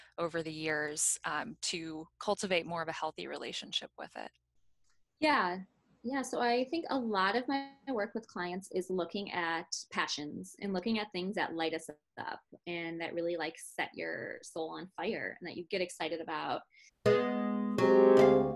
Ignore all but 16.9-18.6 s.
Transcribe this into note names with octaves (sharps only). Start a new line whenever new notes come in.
G#3 B3
F#3 G#3 C4 G4
D2 E4 F5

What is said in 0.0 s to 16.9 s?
over the years um, to cultivate more of a healthy relationship with it? Yeah. Yeah so i think a lot of my work with clients is looking at passions and looking at things that light us up and that really like set your soul on fire and that you get excited about.